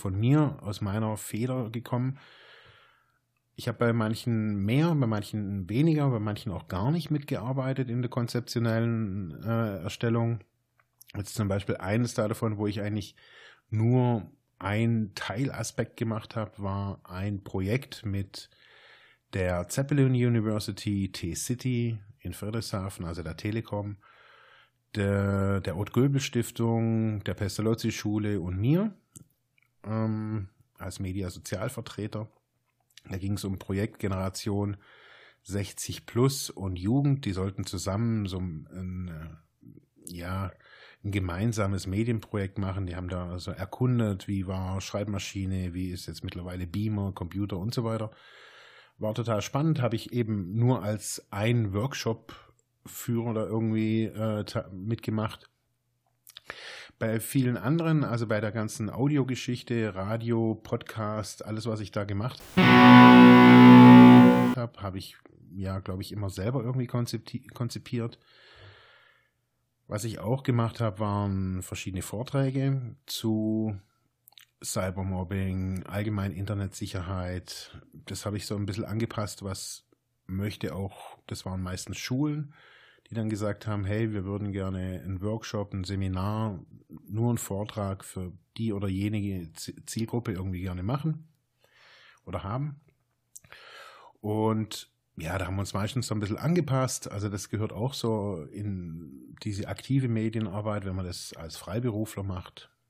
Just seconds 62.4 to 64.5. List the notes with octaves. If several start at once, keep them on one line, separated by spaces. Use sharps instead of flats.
B2 F#3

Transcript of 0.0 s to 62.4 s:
von mir aus meiner Feder gekommen, ich habe bei manchen mehr, bei manchen weniger, bei manchen auch gar nicht mitgearbeitet in der konzeptionellen äh, Erstellung. Jetzt zum Beispiel eines davon, wo ich eigentlich nur ein Teilaspekt gemacht habe, war ein Projekt mit der Zeppelin University T-City in Friedrichshafen, also der Telekom, der, der Oth-Göbel-Stiftung, der Pestalozzi-Schule und mir ähm, als Mediasozialvertreter. Da ging es um Projektgeneration 60 plus und Jugend. Die sollten zusammen so ein, äh, ja, ein gemeinsames Medienprojekt machen. Die haben da also erkundet, wie war Schreibmaschine, wie ist jetzt mittlerweile Beamer, Computer und so weiter. War total spannend, habe ich eben nur als ein Workshop-Führer da irgendwie äh, mitgemacht. Bei vielen anderen, also bei der ganzen Audiogeschichte, Radio, Podcast, alles, was ich da gemacht